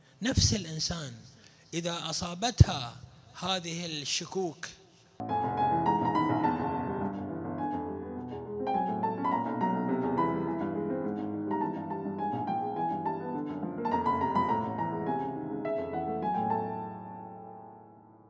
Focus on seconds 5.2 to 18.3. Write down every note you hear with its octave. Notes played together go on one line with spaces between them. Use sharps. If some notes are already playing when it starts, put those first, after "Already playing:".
Already playing: A1
F2 G#5
F1
C#3 G#5
E3
G#2 A#5
A#1 A#5
D#3 B5
A#1
E2 A5
F#1
B2
G3
G2
G1
E3
G1
D3 G#5
F2
G3
B3
B2
E2
G#3
C4
G5
F#3 G#5
A2
A3 A5
C#4
B5
A#2 A#5
B1
F#3 A#5
B1
C3
E2
E3 B5
G3
E3
G2
G#3
C4
G#2
G#1
D#3
G3 A#5
E3 A5
G2
G3 A5
G2
G#2 G#5
A#1
F3 G5
G#3
E3 G#5
G2
G3 A5
B3
D3
F#2
F3
A#3
A5
F2 A#5
F#1 B5
C3 A#5
F3 B5
A2 A#5
A1
E3 A#5
G#3
C3 G#5
C#2
D#3
C#2
C#3 E5
F2
E3 F#5
A3
F#3 G#5
A2 G5
G#5
A3 A5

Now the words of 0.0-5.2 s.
نفس الإنسان إذا أصابتها هذه الشكوك